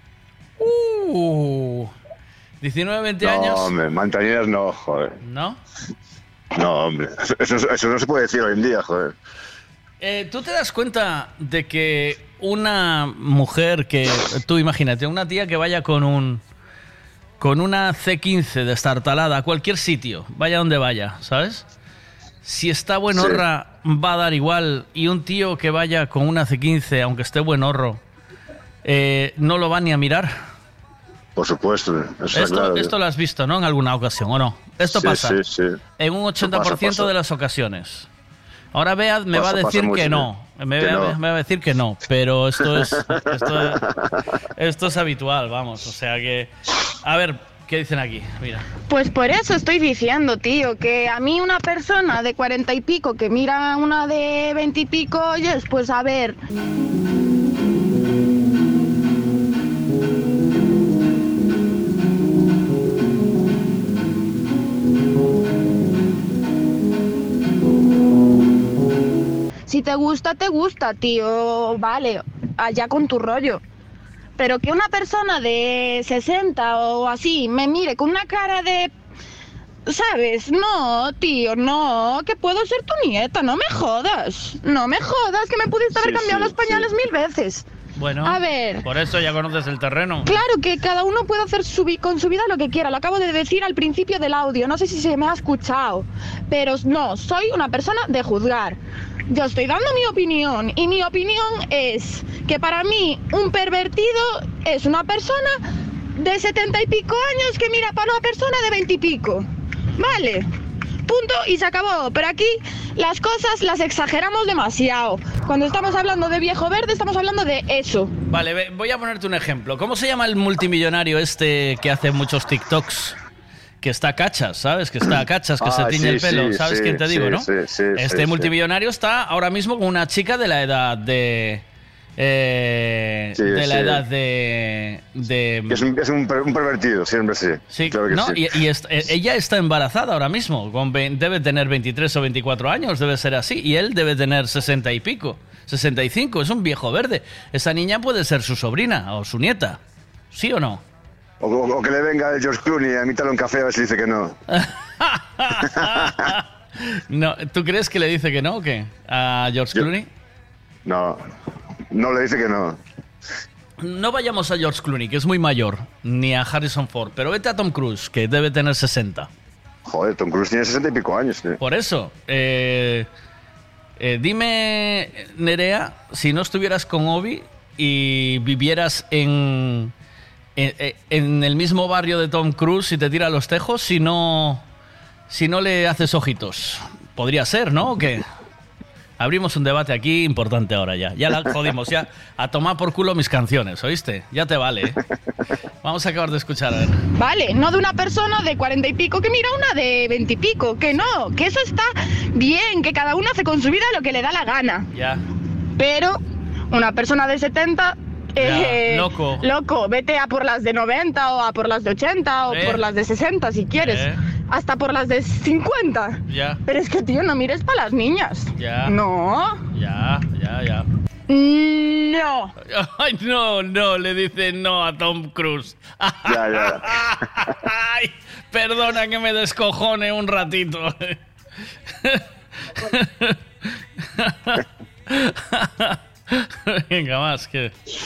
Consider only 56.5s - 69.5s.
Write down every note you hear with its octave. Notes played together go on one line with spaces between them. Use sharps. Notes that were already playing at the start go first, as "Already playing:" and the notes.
Already playing: C#2 G#3
D#3
C#4
F#3
E2
B3
C#4
C#2
F#3
B2
B2
B2
A#3
E3
A#3
B2
B2
B3
A#3
D#3
D#3
C#3
B3
B3
E3
C#2
C#2
D#3
A#3
D#3
C#2
G#3
C#2
F#3
F#3
D#3
F#3
F#3
C#3
F#4
A#2
G#3
F#3
F#3
A#2
G#2
E3
E3
B2
C#4
B2
E2
C#3
C#3
G#3
D#3
G#2
F#3
F#3
F#3
B3
D#3
B3
G#3
G#3
C#4
E2
F#3
E2
B3
B3
B2
C#2
B2
B2
C#3
C#4
E4